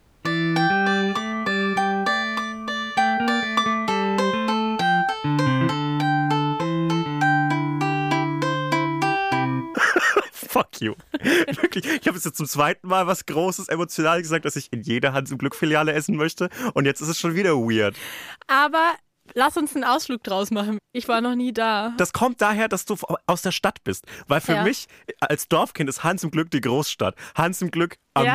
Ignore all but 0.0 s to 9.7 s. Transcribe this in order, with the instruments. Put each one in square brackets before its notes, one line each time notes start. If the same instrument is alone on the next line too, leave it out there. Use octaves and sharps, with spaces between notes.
[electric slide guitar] E3 [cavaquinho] D5
[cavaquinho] G5
[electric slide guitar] G3
[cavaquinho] D5
[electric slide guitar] A3 [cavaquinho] D6
[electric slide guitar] G3 [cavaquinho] D5
[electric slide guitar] G3 [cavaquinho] G5
[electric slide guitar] A3 [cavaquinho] D5
[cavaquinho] D6
D5
[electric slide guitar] A3 [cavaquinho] G5
[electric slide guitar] A#3
[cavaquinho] D5
[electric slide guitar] A3
[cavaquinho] D6
[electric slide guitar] A3
[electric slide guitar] G3 [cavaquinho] A4
[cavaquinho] C5
[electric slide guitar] A3
[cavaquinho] A4
[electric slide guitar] F3 [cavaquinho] G5
[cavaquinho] A4
[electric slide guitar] D3
[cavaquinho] C5
[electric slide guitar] C3
E3
[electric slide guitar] D3 [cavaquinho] A4
[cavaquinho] G5
A4
[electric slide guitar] E3 [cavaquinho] C5
[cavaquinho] A4
[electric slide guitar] D3
[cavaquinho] G5
E4
G4
E4
C5
E4
G4
[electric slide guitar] C3 [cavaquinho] E4